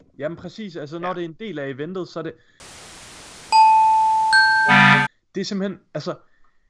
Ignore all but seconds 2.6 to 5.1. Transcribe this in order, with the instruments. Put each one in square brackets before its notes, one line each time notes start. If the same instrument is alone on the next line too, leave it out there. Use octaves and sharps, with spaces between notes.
[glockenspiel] A5
G6
[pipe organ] C#3 G3 B3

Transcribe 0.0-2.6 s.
Jamen præcis, altså når Ja. det er en del af eventet, så er det,